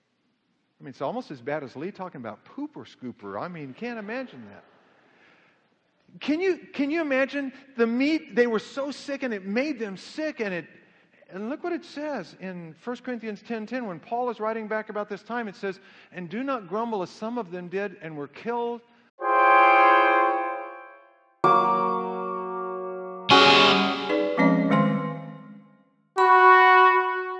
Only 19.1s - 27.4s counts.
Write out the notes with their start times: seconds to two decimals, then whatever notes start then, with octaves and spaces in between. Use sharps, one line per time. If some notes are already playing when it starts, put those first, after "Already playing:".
19.20 E4 F4 G#4 C5 C#5 G5
21.44 F#3 A#3 D6
23.30 G3 C#4 F#4 G#4 G#5
24.09 D#4 G#4 B4 D5
24.38 F3 G#3 C4 C#4 C#5 D#5
24.70 D#3 G3 G#3 C5 G#5 C6
26.18 F#4 B5 C#6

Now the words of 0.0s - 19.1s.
I mean, it's almost as bad as Lee talking about pooper scooper. I mean, can't imagine that. Can you, can you imagine the meat? They were so sick and it made them sick and it and look what it says in 1 Corinthians 10:10 10, when Paul is writing back about this time it says, "And do not grumble as some of them did and were killed